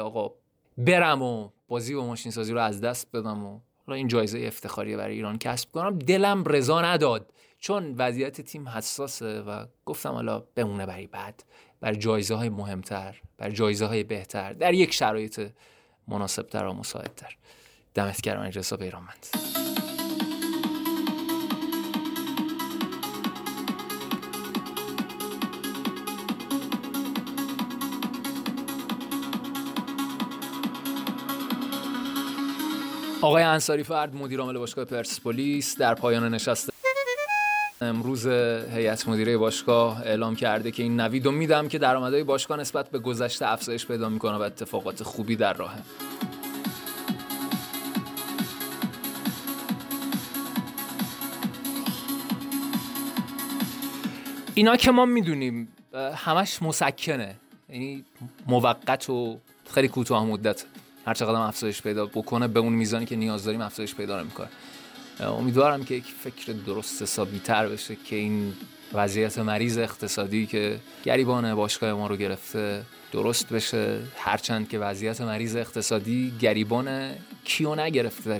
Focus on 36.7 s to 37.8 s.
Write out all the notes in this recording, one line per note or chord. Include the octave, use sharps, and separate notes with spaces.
C5
C#5
B4
D5
G#5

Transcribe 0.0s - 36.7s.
آقا برم و بازی و ماشین سازی رو از دست بدم و این جایزه افتخاری برای ایران کسب کنم. دلم رضا نداد. چون وضعیت تیم حساسه و گفتم حالا بمونه برای بعد. بر جایزه های مهمتر بر جایزه های بهتر در یک شرایط مناسبتر و مساعدتر. دمت گرم اجرسا بیرانمند آقای انصاری فرد مدیر عامل باشگاه پرسپولیس. در پایان نشست